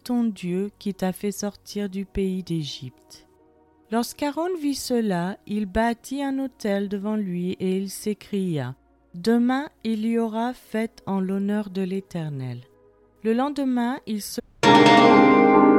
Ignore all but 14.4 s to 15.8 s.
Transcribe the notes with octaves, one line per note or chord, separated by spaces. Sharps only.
D#3 G#3 A#3 D4 G4 A#4
A#3
A#3
C4
D#3 G#3 D4 G4 A#4
D#3 G#3 D4 G4 A#4